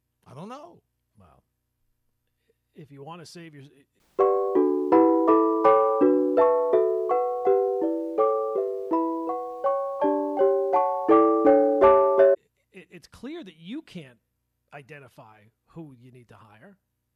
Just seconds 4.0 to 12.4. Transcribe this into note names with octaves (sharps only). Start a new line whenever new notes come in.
G4 B4 D5 F#5 C#6
D4 F#4 A4
E4 G4 B4 F#5 B5
E4 A4 E5 B5 D6
A4 C#5 G5 B5 D6
D4 F#4 B4
B4 E5 A5 C#6
F#4 A4 E5
B4 F#5 C#6
G4 B4 F#5
E4 B4 D5
A4 C#5 G5 D6
G4 B4 E5
E4 B4 E5 B5
B4 F#5 C#6
C#5 G5 C#6
D4 G4 D5 A5 C#6
G4 C#5 G5
C#5 F#5 A5 C#6
E4 A4 D5 G5 D6
D4 A4 C#5 G5
G4 C#5 E5 A5 D6
G4 C#5 E5